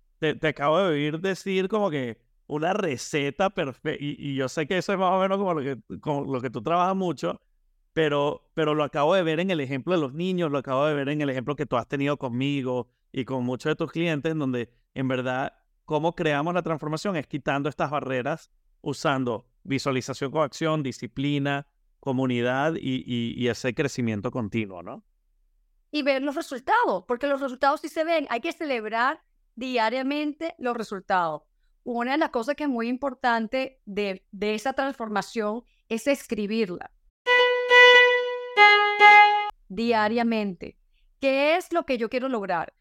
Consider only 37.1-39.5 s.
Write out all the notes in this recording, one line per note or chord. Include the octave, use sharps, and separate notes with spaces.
B4
B4
G#4
G#4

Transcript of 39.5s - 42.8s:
diariamente. ¿Qué es lo que yo quiero lograr?